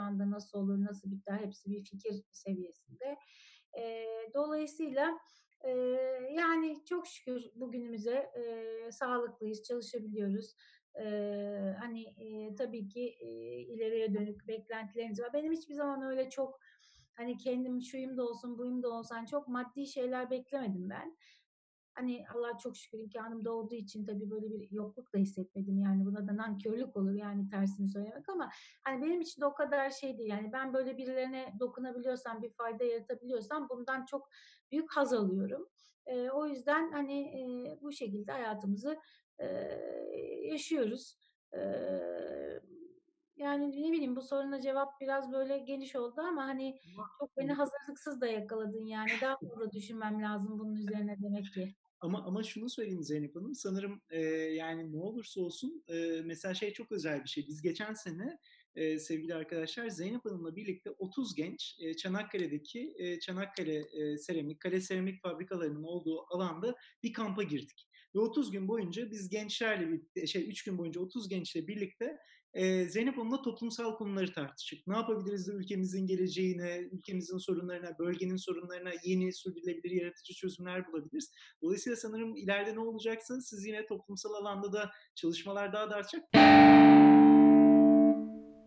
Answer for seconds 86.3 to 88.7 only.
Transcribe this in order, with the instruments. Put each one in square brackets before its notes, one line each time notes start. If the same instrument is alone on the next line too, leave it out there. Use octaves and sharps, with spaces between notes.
[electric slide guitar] A3 D4 G5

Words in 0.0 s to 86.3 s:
anda nasıl olur, nasıl biter hepsi bir fikir seviyesinde. Dolayısıyla yani çok şükür bugünümüze sağlıklıyız, çalışabiliyoruz. Hani tabii ki ileriye dönük beklentileriniz var. Benim hiçbir zaman öyle çok hani kendim şuyum da olsun buyum da olsun hani çok maddi şeyler beklemedim ben. hani Allah çok şükür imkanım doğduğu için tabii böyle bir yokluk da hissetmedim. Yani buna da nankörlük olur yani tersini söylemek ama hani benim için de o kadar şey değil. Yani ben böyle birilerine dokunabiliyorsam, bir fayda yaratabiliyorsam bundan çok büyük haz alıyorum. E, o yüzden hani e, bu şekilde hayatımızı e, yaşıyoruz. Yani ne bileyim bu soruna cevap biraz böyle geniş oldu ama hani çok beni hazırlıksız da yakaladın yani. Daha fazla düşünmem lazım bunun üzerine demek ki. Ama ama şunu söyleyeyim Zeynep Hanım, sanırım e, yani ne olursa olsun e, mesela şey çok özel bir şey. Biz geçen sene e, sevgili arkadaşlar Zeynep Hanım'la birlikte 30 genç e, Çanakkale'deki e, Çanakkale e, seramik, kale seramik fabrikalarının olduğu alanda bir kampa girdik. Ve 30 gün boyunca biz gençlerle birlikte, şey 3 gün boyunca 30 gençle birlikte e, Zeynep Hanım'la toplumsal konuları tartıştık. Ne yapabiliriz de ülkemizin geleceğine, ülkemizin sorunlarına, bölgenin sorunlarına yeni, sürdürülebilir, yaratıcı çözümler bulabiliriz. Dolayısıyla sanırım ileride ne olacaksa siz yine toplumsal alanda da çalışmalar daha da artacak.